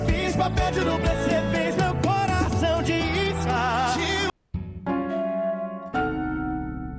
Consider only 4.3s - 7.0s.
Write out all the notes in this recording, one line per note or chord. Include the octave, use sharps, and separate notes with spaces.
E2 G2 F#3
F#3 G3 C#4 F4
E5
D1 B1 C4 D#4 A4 F#5 F6